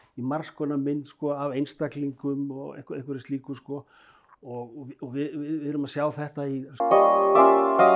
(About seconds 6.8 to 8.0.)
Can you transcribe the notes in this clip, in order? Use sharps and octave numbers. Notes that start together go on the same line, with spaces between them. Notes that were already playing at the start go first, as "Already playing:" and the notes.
Already playing: A#3 C#4 F4
G3 C#5 D#5
A#3 C#4 F4 D5 E5
F#3 D#5 F5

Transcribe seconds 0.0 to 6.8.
í margskona mynd sko, af einstaklingum og eitthvað slíku sko. Og, og, við- og við, við, við erum að sjá þetta í